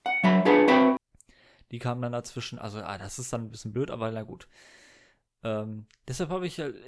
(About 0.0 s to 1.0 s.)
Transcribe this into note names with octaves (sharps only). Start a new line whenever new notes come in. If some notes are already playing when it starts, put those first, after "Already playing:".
F#5
F#3 E5 B5
D4 F4 G#4 B4 F#5
C4 F#4 B4 E5 G5 B5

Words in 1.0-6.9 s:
die kamen dann dazwischen. Also, ah, das ist dann ein bisschen blöd, aber na gut. Ähm, deshalb habe ich ja